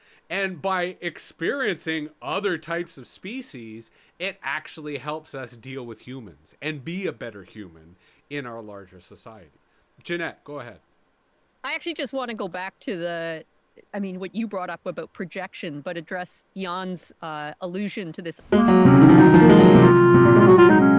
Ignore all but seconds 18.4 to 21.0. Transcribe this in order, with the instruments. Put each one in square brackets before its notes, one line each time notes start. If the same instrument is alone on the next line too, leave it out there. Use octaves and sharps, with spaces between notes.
[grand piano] G#3 [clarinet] A#3
[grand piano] F#3
[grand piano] C3 [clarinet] C#4
[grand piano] C#3
D#3
F3
[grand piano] F#3 [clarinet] D#4
[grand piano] D#3
F3
A#3
G#3
F#3
C3
[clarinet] F4
[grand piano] C3
A#2
G#3
[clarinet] F4
[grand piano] F#3 [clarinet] F#4
[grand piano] F#3 [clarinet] F4
[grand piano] G#3 [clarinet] D#4
[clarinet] C#4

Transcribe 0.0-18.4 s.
and by experiencing other types of species, it actually helps us deal with humans and be a better human in our larger society. Jeanette, go ahead. I actually just want to go back to the, I mean, what you brought up about projection, but address Jan's uh, allusion to this